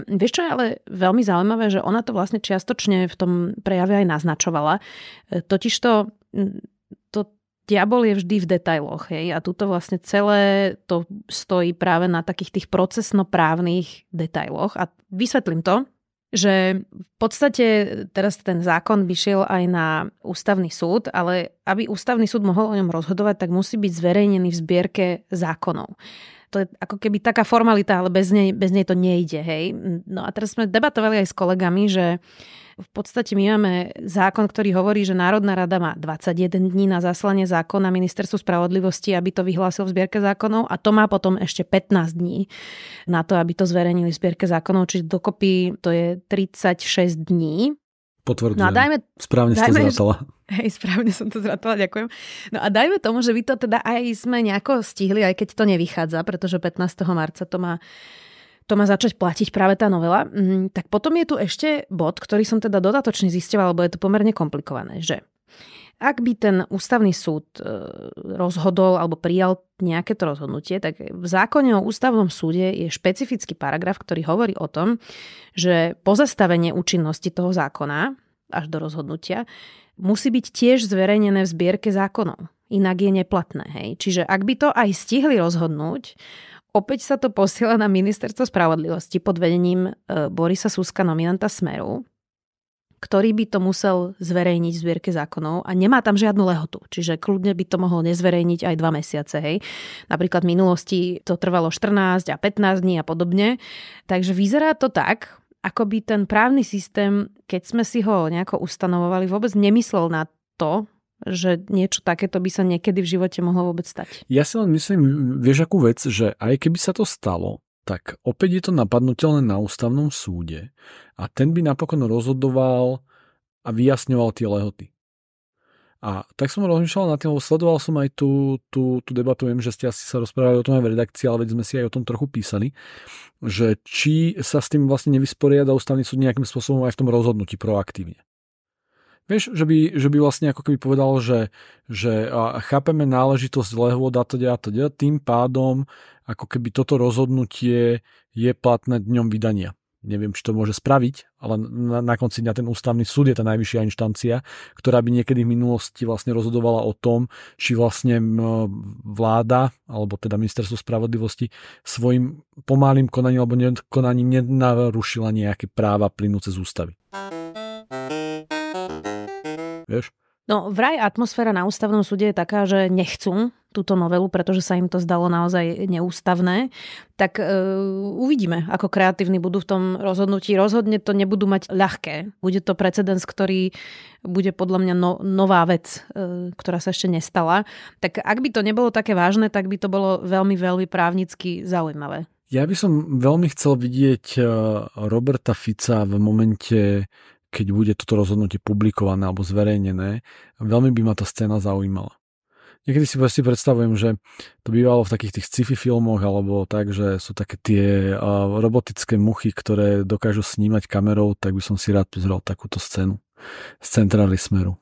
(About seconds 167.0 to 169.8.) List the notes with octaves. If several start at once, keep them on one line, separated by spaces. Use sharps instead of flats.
G3
E3
A3
C3
D#3
D#4
F#3
D#2
G#2
G4
D#3
E3